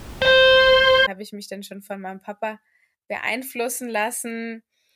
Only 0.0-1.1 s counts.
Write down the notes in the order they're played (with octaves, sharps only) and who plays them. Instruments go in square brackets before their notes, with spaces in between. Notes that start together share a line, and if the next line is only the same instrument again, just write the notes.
[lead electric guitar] C5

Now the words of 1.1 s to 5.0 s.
habe ich mich dann schon von meinem Papa beeinflussen lassen.